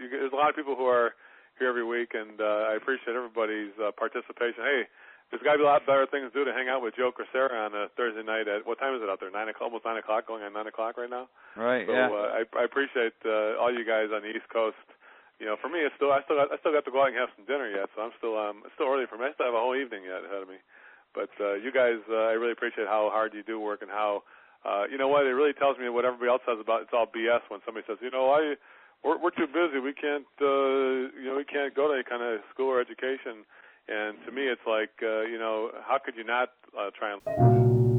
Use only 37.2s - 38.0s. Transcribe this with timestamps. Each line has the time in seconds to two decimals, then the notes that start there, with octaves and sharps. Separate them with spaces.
37.26 D#5
37.37 C2 A#2 F#3 F5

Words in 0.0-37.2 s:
You, there's a lot of people who are here every week, and uh, I appreciate everybody's uh, participation. Hey, there's got to be a lot better things to do to hang out with Joe Crisara on a Thursday night at what time is it out there? Nine o'clock, almost nine o'clock, going on nine o'clock right now. Right. So yeah. uh, I, I appreciate uh, all you guys on the East Coast. You know, for me, it's still I still got, I still got to go out and have some dinner yet, so I'm still um it's still early for me. I still have a whole evening yet ahead of me. But uh, you guys, uh, I really appreciate how hard you do work and how uh, you know what it really tells me what everybody else says about it's all BS when somebody says, you know, I we're, we're too busy, we can't uh, you know we can't go to any kind of school or education. And to me, it's like uh, you know, how could you not uh, try and